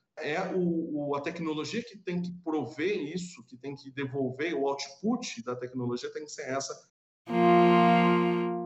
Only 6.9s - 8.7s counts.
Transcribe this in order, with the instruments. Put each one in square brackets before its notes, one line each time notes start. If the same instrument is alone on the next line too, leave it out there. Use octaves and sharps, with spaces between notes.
[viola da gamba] F3 A#3 F4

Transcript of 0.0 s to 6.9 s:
é o, o, a tecnologia que tem que prover isso, que tem que devolver o output da tecnologia tem que ser essa